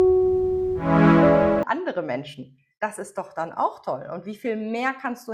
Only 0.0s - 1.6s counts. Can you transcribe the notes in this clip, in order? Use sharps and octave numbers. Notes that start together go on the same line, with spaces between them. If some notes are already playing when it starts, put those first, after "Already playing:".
Already playing: F#4
E3 G#3 C#4 E4
D5